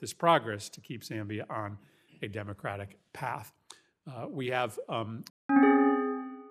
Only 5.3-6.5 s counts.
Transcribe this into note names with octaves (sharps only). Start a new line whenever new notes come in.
C#4
C4
G#4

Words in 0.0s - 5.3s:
this progress to keep Zambia on a democratic path. Uh, we have um,